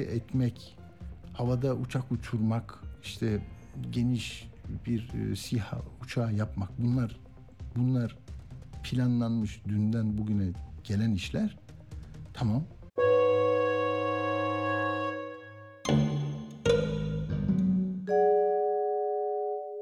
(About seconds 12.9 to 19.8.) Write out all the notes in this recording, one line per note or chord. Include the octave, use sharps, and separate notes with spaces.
G#2 B4 C#5
D2 C6
G#1 A#4 B4
G1 E2
F#3 G#3 B3
G#4 D5 F#5